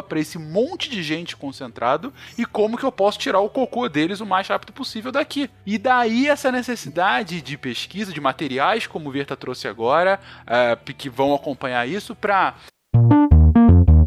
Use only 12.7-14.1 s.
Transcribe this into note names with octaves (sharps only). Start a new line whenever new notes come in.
A#2
D4
D#2
A#3
F2
D#2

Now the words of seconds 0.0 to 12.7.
para esse monte de gente concentrado e como que eu posso tirar o cocô deles o mais rápido possível daqui. E daí essa necessidade de pesquisa, de materiais, como o Verta trouxe agora, uh, que vão acompanhar isso, para